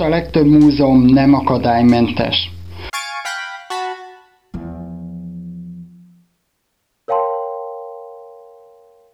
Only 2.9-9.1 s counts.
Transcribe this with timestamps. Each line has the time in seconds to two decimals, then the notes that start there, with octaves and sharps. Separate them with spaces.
2.93 F5 G#5 C#6 A6 D7 D#7
3.25 F5 G5 B5 F#6 A#6 B6
3.70 F#4 A5 B5
4.54 E2 F3
7.08 A#4 C#5 F5 G5 A5 C6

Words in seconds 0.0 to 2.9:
a legtöbb múzeum nem akadálymentes.